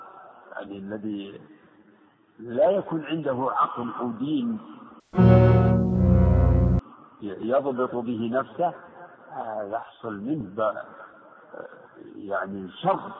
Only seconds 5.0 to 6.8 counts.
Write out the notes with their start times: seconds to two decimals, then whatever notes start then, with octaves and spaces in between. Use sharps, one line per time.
5.16 D#2 A#2 F#3
5.90 B1 F2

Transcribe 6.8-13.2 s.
يضبط به نفسه يحصل منه يعني شر